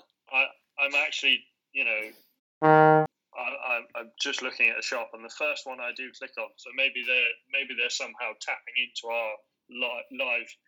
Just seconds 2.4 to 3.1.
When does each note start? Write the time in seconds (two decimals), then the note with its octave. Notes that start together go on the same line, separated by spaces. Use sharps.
2.62 D#3